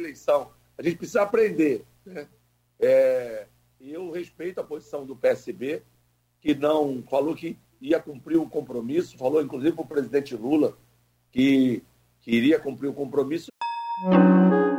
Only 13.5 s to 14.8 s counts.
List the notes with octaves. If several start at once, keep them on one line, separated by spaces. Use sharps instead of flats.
A#5
F#3
C#4 D4 E4
G#4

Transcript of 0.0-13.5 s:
eleição. A gente precisa aprender. Né? É, eu respeito a posição do PSB, que não falou que ia cumprir o compromisso, falou inclusive para o presidente Lula que, que iria cumprir o compromisso